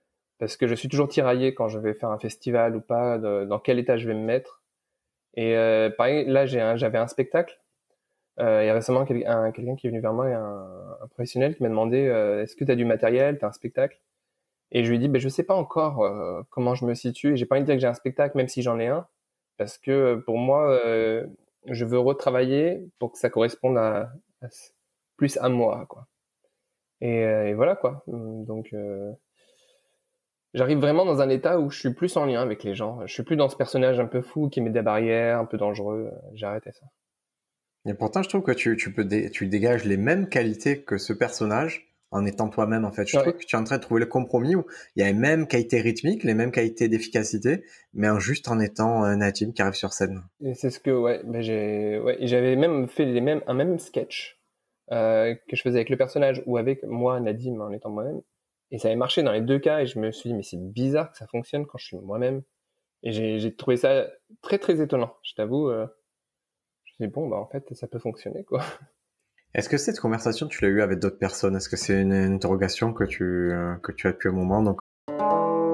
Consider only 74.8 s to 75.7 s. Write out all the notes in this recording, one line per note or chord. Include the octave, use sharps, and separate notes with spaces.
D3
G#3
E3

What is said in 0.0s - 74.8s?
Parce que je suis toujours tiraillé quand je vais faire un festival ou pas, dans quel état je vais me mettre. Et euh, pareil, là, j'avais un, spectacle. Euh, il y a récemment quelqu'un qui est venu vers moi, un, un professionnel qui m'a demandé euh, est-ce que tu as du matériel, tu as un spectacle? Et je lui ai dit ben, je sais pas encore euh, comment je me situe. Et j'ai pas envie de dire que j'ai un spectacle, même si j'en ai un. Parce que pour moi, je veux retravailler pour que ça corresponde à, plus à moi, quoi. Et, euh, et, voilà, quoi. Donc, euh, j'arrive vraiment dans un état où je suis plus en lien avec les gens. Je suis plus dans ce personnage un peu fou qui met des barrières, un peu dangereux. J'ai arrêté ça. Et pourtant, je trouve que tu, tu peux tu dégages les mêmes qualités que ce personnage en étant toi-même en fait. Je trouve que tu es en train de trouver le compromis où il y a les mêmes qualités rythmiques, les mêmes qualités d'efficacité, mais en juste en étant un qui arrive sur scène. Et c'est ce que ouais, ben j'ai ouais, j'avais même fait les mêmes un même sketch euh, que je faisais avec le personnage ou avec moi Nadim en étant moi-même et ça avait marché dans les deux cas et je me suis dit mais c'est bizarre que ça fonctionne quand je suis moi-même et j'ai trouvé ça très très étonnant. Je t'avoue euh, je me suis dit bon bah en fait ça peut fonctionner quoi. Est-ce que cette conversation, tu l'as eu avec d'autres personnes? Est-ce que c'est une interrogation que tu euh, que tu as depuis un moment, donc